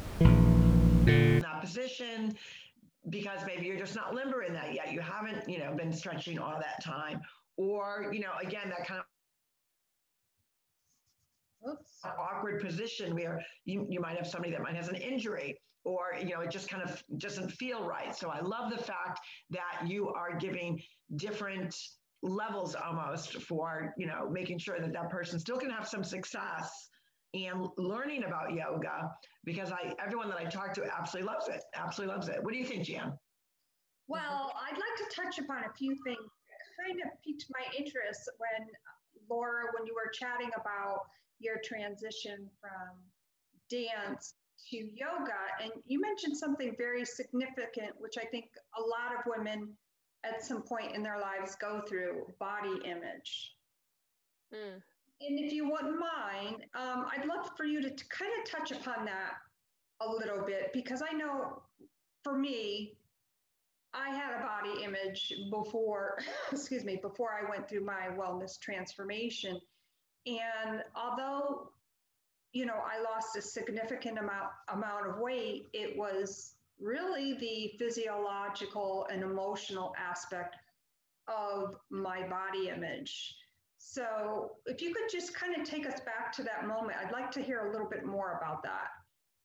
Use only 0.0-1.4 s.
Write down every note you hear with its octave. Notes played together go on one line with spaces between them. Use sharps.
A#1 E3
A#2 D3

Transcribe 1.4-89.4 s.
that position because maybe you're just not limber in that yet. You haven't, you know, been stretching all that time, or you know, again, that kind of Oops. awkward position where you, you might have somebody that might has an injury or you know it just kind of doesn't feel right so i love the fact that you are giving different levels almost for you know making sure that that person still can have some success and learning about yoga because i everyone that i talk to absolutely loves it absolutely loves it what do you think jan well i'd like to touch upon a few things kind of piqued my interest when laura when you were chatting about your transition from dance to yoga. And you mentioned something very significant, which I think a lot of women at some point in their lives go through body image. Mm. And if you wouldn't mind, um, I'd love for you to, to kind of touch upon that a little bit because I know for me, I had a body image before, excuse me, before I went through my wellness transformation. And although, you know, I lost a significant amount amount of weight, it was really the physiological and emotional aspect of my body image. So if you could just kind of take us back to that moment, I'd like to hear a little bit more about that.